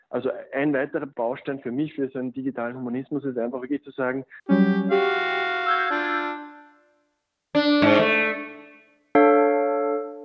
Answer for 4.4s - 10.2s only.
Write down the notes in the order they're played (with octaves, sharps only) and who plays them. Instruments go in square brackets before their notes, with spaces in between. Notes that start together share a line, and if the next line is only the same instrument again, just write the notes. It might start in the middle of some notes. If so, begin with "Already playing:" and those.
[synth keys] F#3 G3 C#4 [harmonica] G4
[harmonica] F#4 F5 [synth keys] G4
[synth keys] E6 G6 G#6
[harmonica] D4 F4
[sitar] D4
G#2
A3
[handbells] D4 A4 C#5 F5